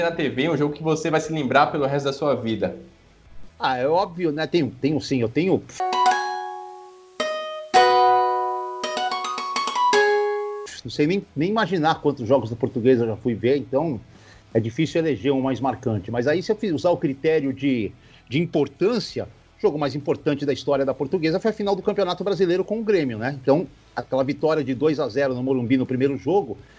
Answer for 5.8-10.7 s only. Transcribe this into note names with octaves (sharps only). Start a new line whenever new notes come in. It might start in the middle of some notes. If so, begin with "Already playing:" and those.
Already playing: F#4 C#5
B5
F#5
G#5
D#5
F#4 B4 D#5 F#5
D#5
F#5
C#6
D#6
C#6
C#6
C#6
B5
G#4 C#5 G#5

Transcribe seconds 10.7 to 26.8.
não sei nem, nem imaginar quantos jogos da portuguesa eu já fui ver, então é difícil eleger um mais marcante. Mas aí, se eu usar o critério de, de importância, o jogo mais importante da história da portuguesa foi a final do Campeonato Brasileiro com o Grêmio, né? Então, aquela vitória de 2 a 0 no Morumbi no primeiro jogo,